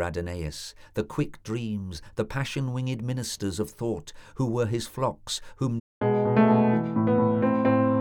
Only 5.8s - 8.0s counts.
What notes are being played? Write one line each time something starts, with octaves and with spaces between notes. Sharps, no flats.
B2 G#3
B2
A3
B2
E3
A2
B3
A2
A2 C4
A2 C4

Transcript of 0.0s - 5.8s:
Adonais, the quick dreams, the passion-winged ministers of thought, who were his flocks, whom